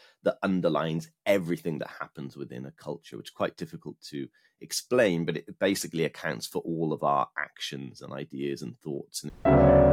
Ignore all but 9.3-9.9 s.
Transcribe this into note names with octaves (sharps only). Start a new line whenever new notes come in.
D2 C#3 F#3 B3 E5
D5
C#5
D5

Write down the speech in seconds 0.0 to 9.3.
that underlines everything that happens within a culture, which is quite difficult to explain, but it basically accounts for all of our actions and ideas and thoughts and